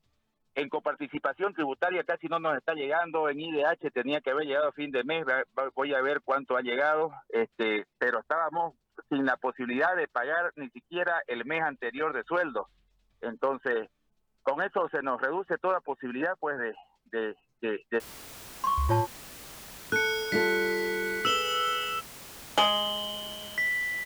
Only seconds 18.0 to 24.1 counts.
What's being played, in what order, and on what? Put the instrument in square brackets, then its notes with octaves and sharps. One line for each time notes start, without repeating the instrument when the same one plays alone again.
[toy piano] C6 C#6
[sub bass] C#2
[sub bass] A2 [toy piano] F4 C#5 A5
[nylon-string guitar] A4 [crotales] F#6 C#7
[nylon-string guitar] G3 F4 A4 [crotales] B6
[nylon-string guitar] G#4 B4 [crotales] E6 E7 G7
[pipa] G#3 [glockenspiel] F#7 G7
[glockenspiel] B6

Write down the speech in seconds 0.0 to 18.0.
En coparticipación tributaria casi no nos está llegando, en IDH tenía que haber llegado a fin de mes, voy a ver cuánto ha llegado, este, pero estábamos sin la posibilidad de pagar ni siquiera el mes anterior de sueldo. Entonces, con eso se nos reduce toda posibilidad pues de, de,